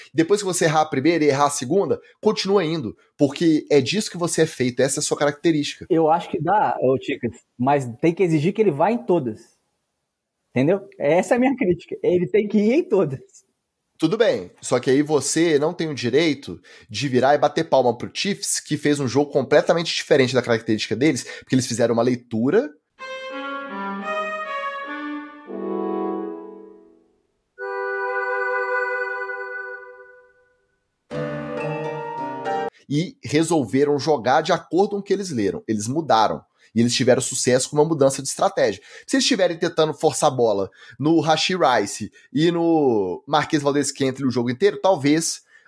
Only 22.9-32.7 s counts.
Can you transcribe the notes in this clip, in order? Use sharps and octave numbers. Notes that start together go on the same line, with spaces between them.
C5
C#4
G3
D#5
C#5
D4
G3 B3 E4 F#4 G#4 A4
G4 B4 F#6
D#2 D3 A3 B4 D5
D#3 A#4 G#5 A5 E7
B4 A#5 D6
C3 D4
G3 A4 A#4 D5 G5